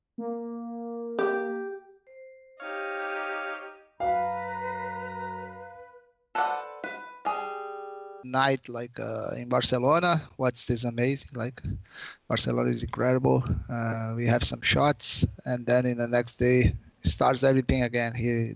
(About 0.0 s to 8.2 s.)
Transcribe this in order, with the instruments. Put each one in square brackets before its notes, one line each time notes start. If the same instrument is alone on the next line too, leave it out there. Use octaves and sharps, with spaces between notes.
[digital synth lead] A#3
[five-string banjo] G4
[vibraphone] C5
[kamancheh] D#4 G4 [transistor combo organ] C#5 F5
[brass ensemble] F#2 A#5 [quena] B4 [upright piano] F5
[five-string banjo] A4 B4 C5 D5 F#5
B4
G3 G#4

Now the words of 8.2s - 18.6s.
night like uh, in Barcelona. What's this amazing? Like Barcelona is incredible. Uh, we have some shots, and then in the next day starts everything again. Here